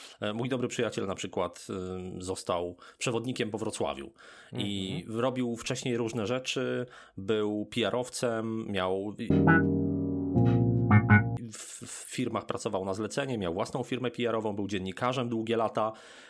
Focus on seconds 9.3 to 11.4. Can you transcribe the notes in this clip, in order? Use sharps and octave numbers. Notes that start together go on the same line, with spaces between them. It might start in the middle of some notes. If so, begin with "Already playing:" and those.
Already playing: F#2 D#3 G3 A#3
E3
C2 A#2 F3
G#2
G#2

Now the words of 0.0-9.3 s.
E, mój dobry przyjaciel na przykład e, został przewodnikiem po Wrocławiu i mhm. robił wcześniej różne rzeczy, był PR-owcem, miał